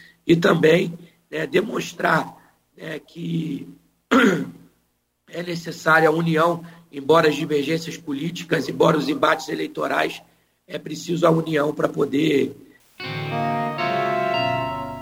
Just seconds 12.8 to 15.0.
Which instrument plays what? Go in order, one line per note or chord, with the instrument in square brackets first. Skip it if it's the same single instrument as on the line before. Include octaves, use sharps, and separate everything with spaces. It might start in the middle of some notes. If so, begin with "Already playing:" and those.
[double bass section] A2 D3 E3 [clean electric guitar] C4 F#4
[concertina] A#3 [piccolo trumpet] D#5
[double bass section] C#3 F#3 G#3 [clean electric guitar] C4 F#4 C#5 [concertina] F4 [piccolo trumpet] E5
[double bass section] G1 B2 C#4 [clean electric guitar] A#5